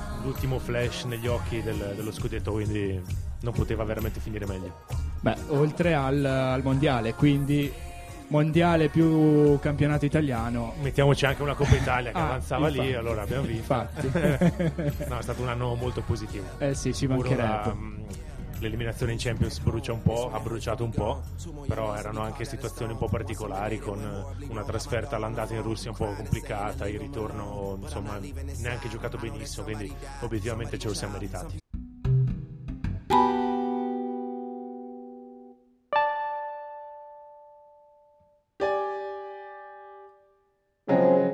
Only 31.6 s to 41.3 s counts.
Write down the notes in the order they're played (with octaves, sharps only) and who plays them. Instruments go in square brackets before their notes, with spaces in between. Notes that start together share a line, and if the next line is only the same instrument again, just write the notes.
[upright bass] B3
C3
D#3 E3
C4
F#1
[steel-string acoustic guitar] B3 F#4 G4 [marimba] G#5 A5 B5
[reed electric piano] D5 A5
[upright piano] G4 D5 G#5
[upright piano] C#3 F#3 G#3 [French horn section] F3 C4 G#4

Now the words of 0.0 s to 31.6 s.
l'ultimo flash negli occhi del- dello scudetto, quindi non poteva veramente finire meglio. Beh, oltre al, al mondiale, quindi mondiale più campionato italiano. Mettiamoci anche una Coppa Italia che Ah, avanzava lì, infatti. allora abbiamo vinto. Infatti. no, è stato un anno molto positivo. Eh sì, ci Sicuro mancherebbe. la, mh, l'eliminazione in Champions brucia un po', ha bruciato un po', però erano anche situazioni un po' particolari con eh, una trasferta all'andata in Russia un po' complicata, il ritorno insomma neanche giocato benissimo, quindi obiettivamente ce lo siamo meritati.